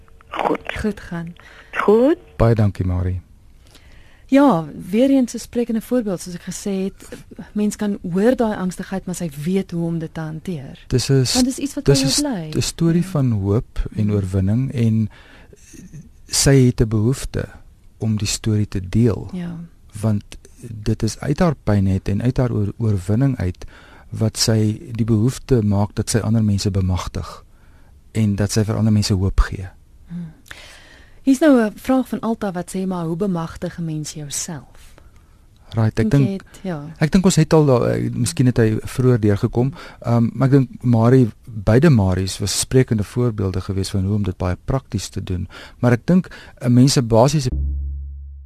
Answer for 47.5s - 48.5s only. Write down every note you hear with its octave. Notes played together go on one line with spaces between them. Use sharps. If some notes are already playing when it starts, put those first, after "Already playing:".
C#2